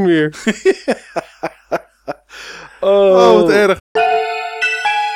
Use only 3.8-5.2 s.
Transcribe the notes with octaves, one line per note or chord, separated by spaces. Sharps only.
A4 F5 F#5 D#7
F#6 B6 E7 G7
G#5 D7